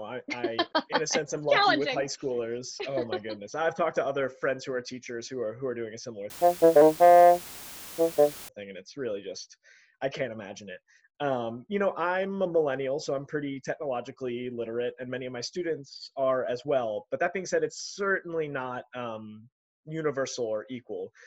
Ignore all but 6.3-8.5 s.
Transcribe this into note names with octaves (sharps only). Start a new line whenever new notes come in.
F3
E3
D3
D#3
F3
E3
D3